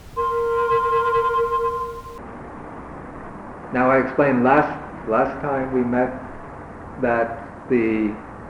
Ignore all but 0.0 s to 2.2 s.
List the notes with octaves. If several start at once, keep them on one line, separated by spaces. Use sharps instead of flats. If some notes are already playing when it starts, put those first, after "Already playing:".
A#4 C6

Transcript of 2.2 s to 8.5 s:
Now I explained last, last time we met that the